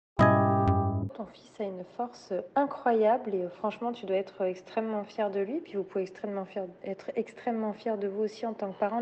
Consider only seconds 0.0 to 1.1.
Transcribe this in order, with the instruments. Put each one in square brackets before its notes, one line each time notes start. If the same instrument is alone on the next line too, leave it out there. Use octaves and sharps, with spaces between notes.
[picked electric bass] G#2 G3 C#4 [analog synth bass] B2 [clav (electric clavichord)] E4 D#5 G#5 [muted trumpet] G4
[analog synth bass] F#2